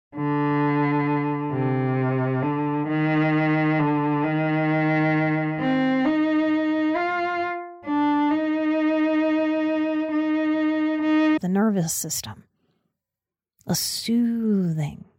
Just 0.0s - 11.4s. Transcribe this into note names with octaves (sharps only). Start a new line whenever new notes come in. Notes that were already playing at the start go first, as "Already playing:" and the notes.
D3
C3
D3
D#3
D3
D#3
C4
D#4
F4
D4
D#4
D#4
D#4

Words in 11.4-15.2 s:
the nervous system. A soothing,